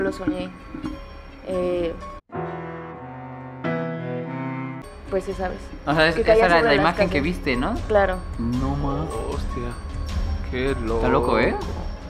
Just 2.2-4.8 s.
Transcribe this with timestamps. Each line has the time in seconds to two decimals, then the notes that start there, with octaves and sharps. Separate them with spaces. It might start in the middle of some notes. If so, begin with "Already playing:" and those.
2.32 E2 B2 E3 B3 F4
2.98 C3
3.64 E3 B3 E4
3.97 B2
4.29 C3